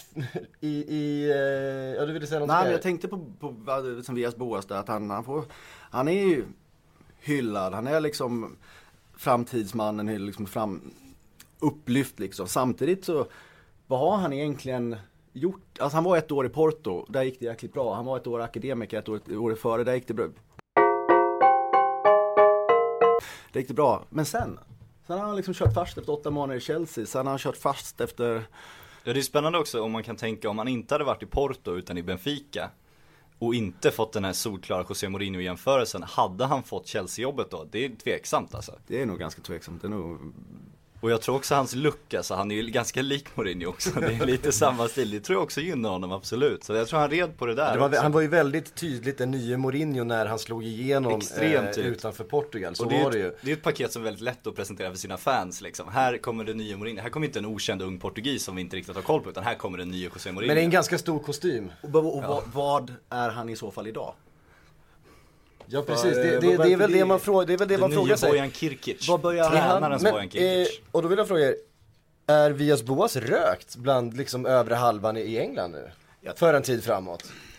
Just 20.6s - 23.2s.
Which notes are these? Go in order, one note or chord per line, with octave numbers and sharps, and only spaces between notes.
F4 G#4 C5 F5 A#5
F4 G#4 C5 F5 A#5
G4 C5 G5 C6
G4 C5 G5 C6
G#4 D#5 G#5 C6
G#4 D#5 G#5 C6
A#4 F5 C6
A#4 F5 C6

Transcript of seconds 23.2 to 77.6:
där gick det bra. Men sen, sen har han liksom kört fast efter åtta månader i Chelsea. Sen har han kört fast efter Ja det är spännande också om man kan tänka om han inte hade varit i Porto utan i Benfica och inte fått den här solklara José Mourinho-jämförelsen, hade han fått Chelsea-jobbet då? Det är tveksamt alltså. Det är nog ganska tveksamt. Det är nog och jag tror också hans look, alltså han är ju ganska lik Mourinho också. Det är lite samma stil. Det tror jag också gynnar honom absolut. Så jag tror han red på det där det var, Han var ju väldigt tydligt den nya Mourinho när han slog igenom Extremt eh, utanför Portugal. Så och det var det ju. Det är ett paket som är väldigt lätt att presentera för sina fans liksom. Här kommer det nya Mourinho. Här kommer inte en okänd ung portugis som vi inte riktigt har koll på. Utan här kommer den nya José Mourinho. Men det är en ganska stor kostym. Och, och, och vad är han i så fall idag? Ja precis, det, det, det, är väl det man, frågar, det är väl det man frågar sig. Den nya Kirkic. Vad börjar Tränarens Bojan Kirkic. Eh, och då vill jag fråga er, är Vias Boas rökt bland liksom övre halvan i England nu? Jag, för en tid framåt.